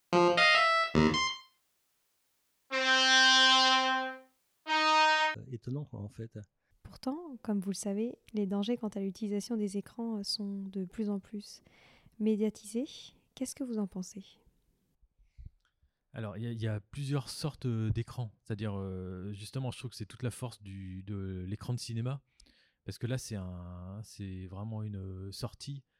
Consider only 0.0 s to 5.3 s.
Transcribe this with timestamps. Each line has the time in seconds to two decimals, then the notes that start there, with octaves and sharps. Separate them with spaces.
0.13 F3
0.37 D#5 F5
0.55 E5
0.94 D#2
1.14 C6
2.73 C4
4.68 D#4